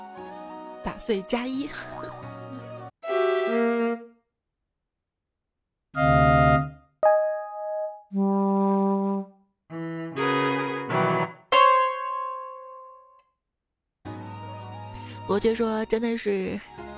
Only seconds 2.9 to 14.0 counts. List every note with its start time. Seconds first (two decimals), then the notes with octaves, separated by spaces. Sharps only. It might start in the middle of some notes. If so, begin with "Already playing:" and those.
3.06 F#4 G4 E5
3.50 A#3
5.96 D2 C3 D#5 F5
7.03 D#5 G#5
8.12 G3
9.70 E3
10.15 C#3 F#4 G#4 A#4 B4
10.88 B2 D#3 E3 F#3 G3
11.52 C5 C#5